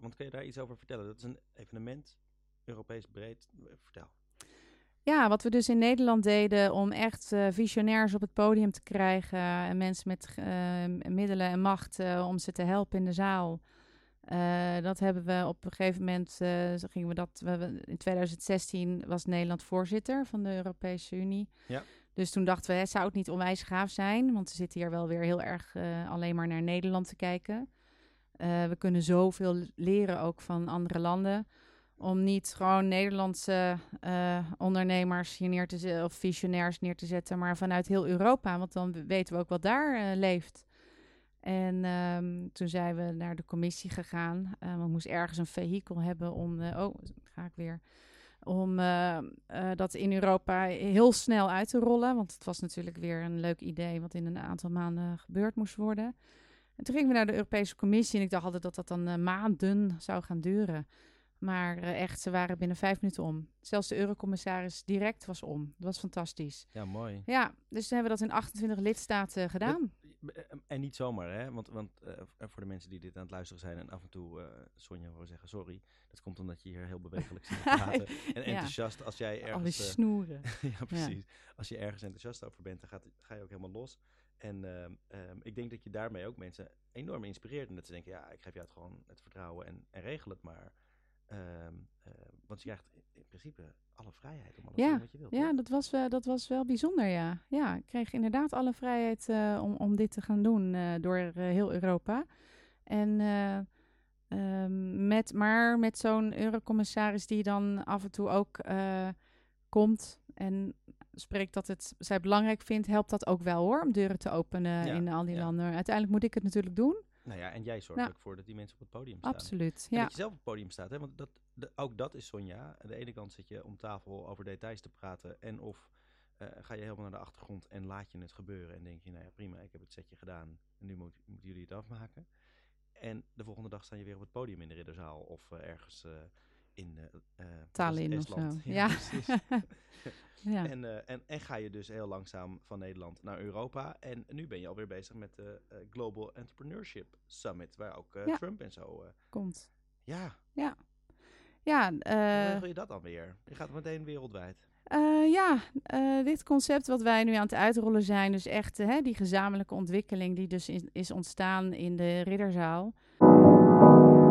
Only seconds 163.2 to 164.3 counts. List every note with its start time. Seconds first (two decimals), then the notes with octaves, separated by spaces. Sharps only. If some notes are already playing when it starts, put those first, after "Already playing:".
Already playing: A#1 G#2 D#3 F#3 B3
163.44 A#1
163.80 G#2 D#3 F#3 B3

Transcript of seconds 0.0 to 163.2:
Want kun je daar iets over vertellen? Dat is een evenement, Europees breed. Vertel. Ja, wat we dus in Nederland deden om echt eh, visionairs op het podium te krijgen en mensen met eh, middelen en macht eh, om ze te helpen in de zaal. Dat hebben we op een gegeven moment, gingen we dat, we, in 2016 was Nederland voorzitter van de Europese Unie. Ja. Dus toen dachten we, hè, zou het niet onwijs gaaf zijn? Want we zitten hier wel weer heel erg alleen maar naar Nederland te kijken. We kunnen zoveel leren ook van andere landen om niet gewoon Nederlandse eh, ondernemers hier neer te zetten of visionairs neer te zetten, maar vanuit heel Europa, want dan weten we ook wat daar eh, leeft. En ehm, toen zijn we naar de commissie gegaan. Eh, we moesten ergens een vehikel hebben om, oh, ga ik weer, om dat in Europa heel snel uit te rollen. Want het was natuurlijk weer een leuk idee wat in een aantal maanden gebeurd moest worden. En toen gingen we naar de Europese Commissie en ik dacht altijd dat dat dan maanden zou gaan duren. Maar eh, echt, ze waren binnen vijf minuten om. Zelfs de eurocommissaris direct was om. Dat was fantastisch. Ja, mooi. Ja, dus toen hebben we dat in 28 lidstaten gedaan. En niet zomaar, hè? Want, want uh, voor de mensen die dit aan het luisteren zijn en af en toe, uh, Sonja, wil zeggen sorry. Dat komt omdat je hier heel bewegelijk zit praten. en enthousiast als jij ergens... Alle snoeren. ja, precies. Ja. Als je ergens enthousiast over bent, dan gaat, ga je ook helemaal los. En uh, um, ik denk dat je daarmee ook mensen enorm inspireert. En dat ze denken, ja, ik geef jou het gewoon het vertrouwen en, en regel het maar. Um, uh, want je krijgt in principe alle vrijheid om alles ja, te doen wat je wilt. Ja, dat was, uh, dat was wel bijzonder, ja. Ja, ik kreeg inderdaad alle vrijheid uh, om, om dit te gaan doen door heel Europa. En um, met, maar met zo'n eurocommissaris die dan af en toe ook komt en spreekt dat het zij belangrijk vindt, helpt dat ook wel hoor, om deuren te openen ja, in al die ja. landen. Uiteindelijk moet ik het natuurlijk doen. Nou ja, en jij zorgt ja. ook voor dat die mensen op het podium staan. Absoluut, en ja. dat je zelf op het podium staat, hè? want dat, de, ook dat is Sonja. Aan de ene kant zit je om tafel over details te praten en of uh, ga je helemaal naar de achtergrond en laat je het gebeuren en denk je, nou ja prima, ik heb het setje gedaan en nu moet, moeten jullie het afmaken. En de volgende dag sta je weer op het podium in de ridderzaal of uh, ergens... Uh, in uh, Tallinn of zo. Ja, Ja. precies. ja. en, uh, en, en ga je dus heel langzaam van Nederland naar Europa. En nu ben je alweer bezig met de uh, Global Entrepreneurship Summit, waar ook Ja. Trump en zo. Komt. ja, Ja. Ja, hoe eh, regel je dat dan weer? Je gaat meteen wereldwijd. Eh, ja, eh, dit concept wat wij nu aan het uitrollen zijn, dus echt eh, hè, die gezamenlijke ontwikkeling die dus is, is ontstaan in de Ridderzaal,